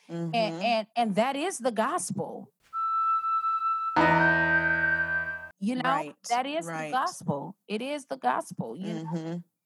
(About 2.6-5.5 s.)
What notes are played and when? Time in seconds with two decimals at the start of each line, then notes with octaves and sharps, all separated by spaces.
2.73 E6
3.97 E2 D#5 A#5
4.19 G6